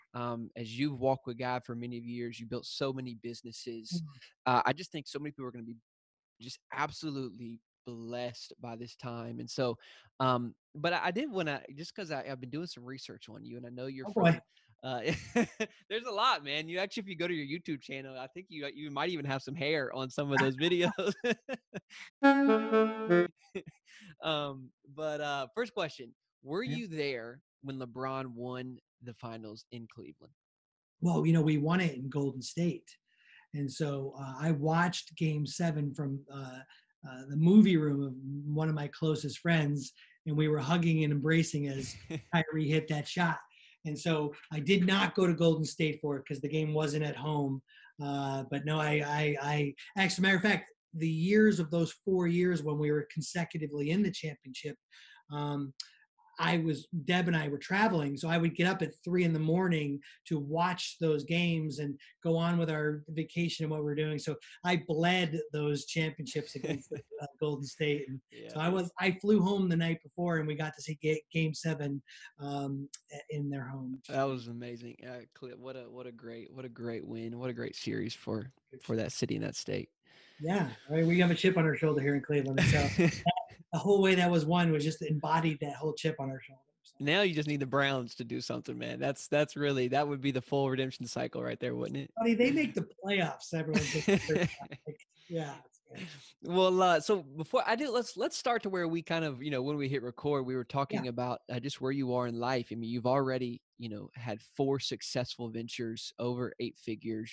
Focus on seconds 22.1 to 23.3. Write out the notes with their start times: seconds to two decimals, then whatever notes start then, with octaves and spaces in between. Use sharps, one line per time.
22.23 C#4
22.48 A3
22.72 A3
23.09 F3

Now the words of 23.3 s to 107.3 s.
um, but uh, first question: Were yeah. you there when LeBron won the finals in Cleveland? well, you know, we won it in Golden State. And so uh, I watched game seven from uh, uh, the movie room of one of my closest friends, and we were hugging and embracing as Kyrie hit that shot. And so I did not go to Golden State for it because the game wasn't at home. Uh, but no, I, I, I, actually, matter of fact, the years of those four years when we were consecutively in the championship, um, I was Deb and I were traveling, so I would get up at three in the morning to watch those games and go on with our vacation and what we are doing. So I bled those championships against uh, Golden State, and yeah. so I was I flew home the night before, and we got to see Game Seven um, in their home. That was amazing. Yeah, what a what a great what a great win. What a great series for for that city and that state. Yeah, I mean, we have a chip on our shoulder here in Cleveland. So the whole way that was won was just embodied that whole chip on our shoulders. Now you just need the Browns to do something, man. That's that's really that would be the full redemption cycle right there, wouldn't it? Buddy, they make the playoffs. Everyone, like, yeah. Well, uh, so before I did, let's let's start to where we kind of, you know, when we hit record, we were talking yeah. about uh, just where you are in life. I mean, you've already, you know, had four successful ventures over eight figures.